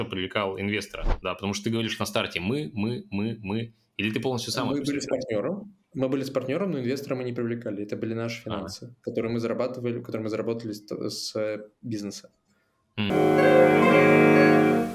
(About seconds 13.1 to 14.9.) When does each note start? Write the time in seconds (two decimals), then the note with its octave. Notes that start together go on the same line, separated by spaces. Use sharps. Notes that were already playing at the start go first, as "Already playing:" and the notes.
Already playing: G#2 D#3 F#3 A#3
13.37 C#5
13.42 C5
13.82 C5
13.88 G#2 D#3 F#3 A#3 C#5
14.34 C#5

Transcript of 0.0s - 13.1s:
привлекал инвестора, да, потому что ты говоришь на старте мы, мы, мы, мы, или ты полностью сам Мы были с партнером, мы были с партнером, но инвестора мы не привлекали. Это были наши финансы, а. которые мы зарабатывали, которые мы заработали с, с бизнеса. Mm,